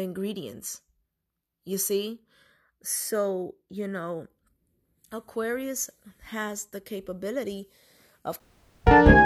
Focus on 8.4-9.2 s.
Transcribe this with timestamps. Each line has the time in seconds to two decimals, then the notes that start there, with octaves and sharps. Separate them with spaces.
8.87 F3 D4 A4 A#4 F#5 A5
9.06 C2 D#3 A3 G#5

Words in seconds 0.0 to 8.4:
ingredients. You see? So, you know, Aquarius has the capability of